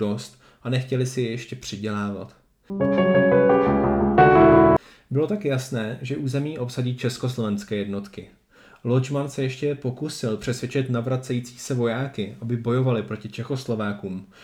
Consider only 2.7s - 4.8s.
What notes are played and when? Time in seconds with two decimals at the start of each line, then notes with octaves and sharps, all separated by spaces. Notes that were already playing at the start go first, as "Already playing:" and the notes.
Already playing: G3
2.80 C#3 C#5
2.98 F#3 C#5
3.14 C#3 C#5
3.31 C#3 B4
3.49 C#3 G4
3.66 C#2
3.84 C#2
4.01 C#2
4.18 D3 F#4
4.35 E1 E4
4.52 E4